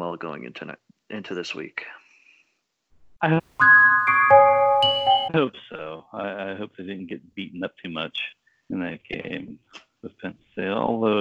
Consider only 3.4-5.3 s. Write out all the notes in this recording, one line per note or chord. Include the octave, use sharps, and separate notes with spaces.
C6 D#6 F#6 G#6
C#6 D#6 G#6 C7 D7
C#5 G#5
F#7
G5 G7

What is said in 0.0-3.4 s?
well going into into this week. I